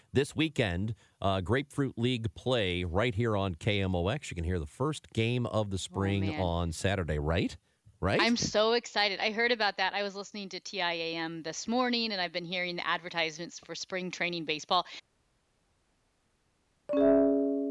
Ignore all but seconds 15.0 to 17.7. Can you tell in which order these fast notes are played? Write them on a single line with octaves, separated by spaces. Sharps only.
D5 C#4 G#4 E5